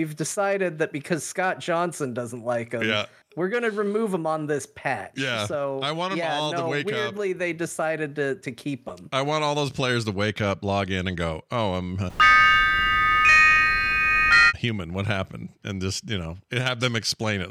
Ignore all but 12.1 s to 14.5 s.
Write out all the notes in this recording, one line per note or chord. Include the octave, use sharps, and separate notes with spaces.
D#6 G6 A6 B6 C#7
A#6 C#7 D#7
F6 A#6 B6 D#7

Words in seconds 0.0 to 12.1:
we've decided that because Scott Johnson doesn't like them, Yeah. We're going to remove them on this patch. Yeah. so I want 'em yeah, all to no, wake up. weirdly, they decided to to keep them. I want all those players to wake up, log in, and go, "Oh, I'm a